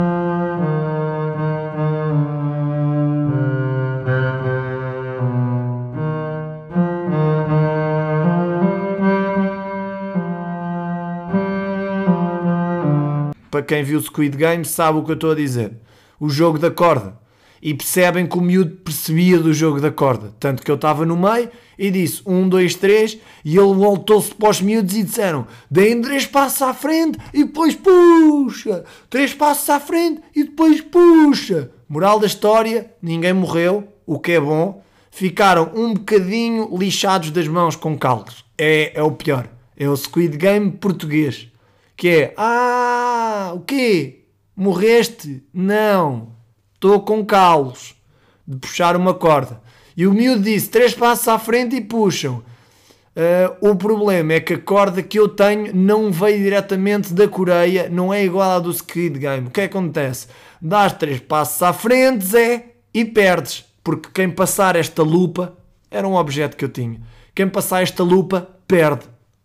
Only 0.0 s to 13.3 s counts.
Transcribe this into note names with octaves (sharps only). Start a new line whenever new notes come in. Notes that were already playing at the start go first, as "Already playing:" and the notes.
Already playing: F3
D#3
D#3
D#3
D3
C3
C3
C3
B2
D#3
F3
D#3
D#3
F3
G3
G3
G3
F3
G3
F3
F3
D3